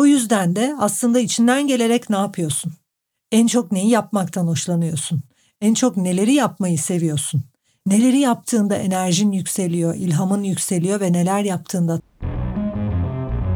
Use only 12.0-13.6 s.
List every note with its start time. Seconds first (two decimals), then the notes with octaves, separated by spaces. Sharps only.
12.22 E1
12.35 B1
12.56 G#3
12.75 G#2
12.90 F2
13.03 C3
13.29 A#1
13.41 F#2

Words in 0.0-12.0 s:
o yüzden de aslında içinden gelerek ne yapıyorsun? En çok neyi yapmaktan hoşlanıyorsun? En çok neleri yapmayı seviyorsun? Neleri yaptığında enerjin yükseliyor, ilhamın yükseliyor ve neler yaptığında